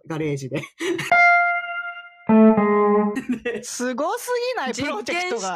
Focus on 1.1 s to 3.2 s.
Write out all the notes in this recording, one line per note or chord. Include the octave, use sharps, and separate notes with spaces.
F5
A3
G#3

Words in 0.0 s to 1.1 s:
ガレージで。